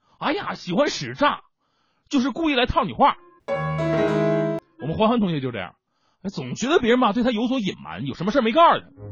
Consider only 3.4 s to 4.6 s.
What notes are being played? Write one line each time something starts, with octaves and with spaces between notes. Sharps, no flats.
D#2 C#5
E4
D#3 G#3
E4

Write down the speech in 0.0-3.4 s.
哎呀，喜欢使诈。”就是故意来套你话，